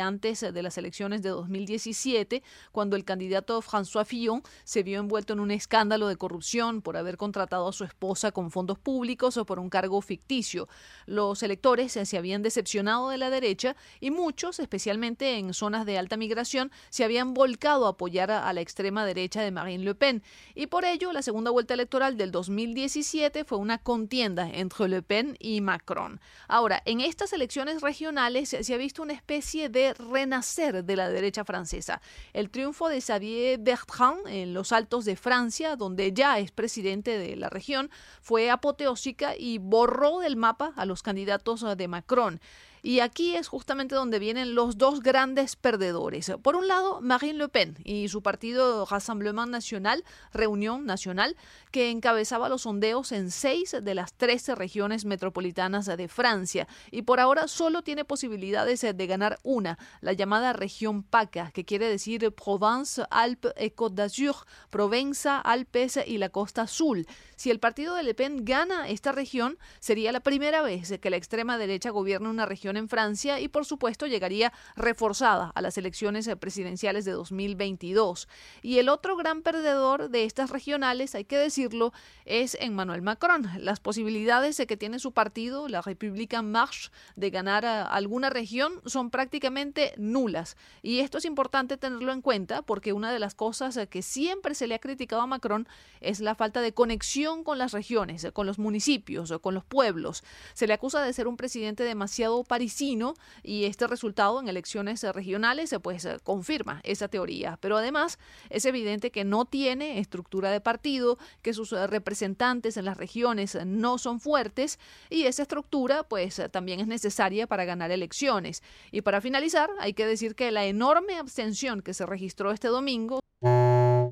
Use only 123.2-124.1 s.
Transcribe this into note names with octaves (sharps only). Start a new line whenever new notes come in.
B2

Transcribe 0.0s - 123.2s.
antes de las elecciones de 2017, cuando el candidato François Fillon se vio envuelto en un escándalo de corrupción por haber contratado a su esposa con fondos públicos o por un cargo ficticio. Los electores se habían decepcionado de la derecha y muchos, especialmente en zonas de alta migración, se habían volcado a apoyar a la extrema derecha de Marine Le Pen. Y por ello, la segunda vuelta electoral del 2017 fue una contienda entre Le Pen y Macron. Ahora, en estas elecciones regionales se ha visto una especie de renacer de la derecha francesa. El triunfo de Xavier Bertrand en los altos de Francia, donde ya es presidente de la región, fue apoteósica y borró del mapa a los candidatos de Macron. Y aquí es justamente donde vienen los dos grandes perdedores. Por un lado, Marine Le Pen y su partido Rassemblement National, Reunión Nacional, que encabezaba los sondeos en seis de las trece regiones metropolitanas de Francia. Y por ahora solo tiene posibilidades de ganar una, la llamada región PACA, que quiere decir Provence, Alpes et Côte d'Azur, Provenza, Alpes y la Costa Azul. Si el partido de Le Pen gana esta región, sería la primera vez que la extrema derecha gobierna una región en Francia y por supuesto llegaría reforzada a las elecciones presidenciales de 2022. Y el otro gran perdedor de estas regionales, hay que decirlo, es Emmanuel Macron. Las posibilidades que tiene su partido, la en Marche, de ganar alguna región son prácticamente nulas. Y esto es importante tenerlo en cuenta porque una de las cosas que siempre se le ha criticado a Macron es la falta de conexión con las regiones, con los municipios, con los pueblos. Se le acusa de ser un presidente demasiado parisino y este resultado en elecciones regionales pues confirma esa teoría. Pero además es evidente que no tiene estructura de partido, que sus representantes en las regiones no son fuertes y esa estructura pues también es necesaria para ganar elecciones. Y para finalizar, hay que decir que la enorme abstención que se registró este domingo,